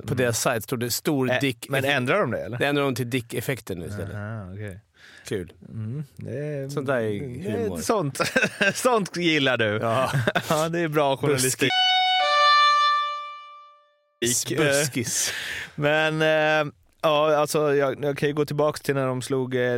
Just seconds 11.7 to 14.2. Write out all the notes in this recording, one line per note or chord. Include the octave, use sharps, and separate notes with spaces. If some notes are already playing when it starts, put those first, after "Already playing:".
Already playing: F#5
D5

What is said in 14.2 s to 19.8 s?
Buskis. Buskis. Men eh, ja, alltså, jag, jag kan ju gå tillbaka till när de slog eh,